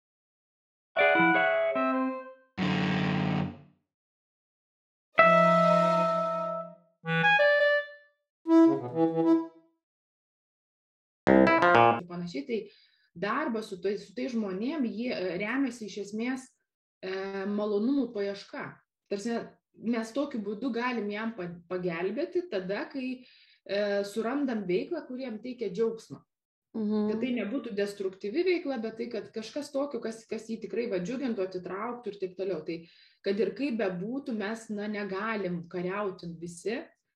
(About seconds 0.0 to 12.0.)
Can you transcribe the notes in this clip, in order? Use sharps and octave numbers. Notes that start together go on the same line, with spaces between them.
G#4 D5 E5 F#5
F3 E4
G#4 C#5 E5
C4 E5
C5
F#2 D3
F3 D#4 D#5 E5
E3
G#5
D5
D5
E4
C#3
B2
E3
E3
E4
C2
E4
F3
A#2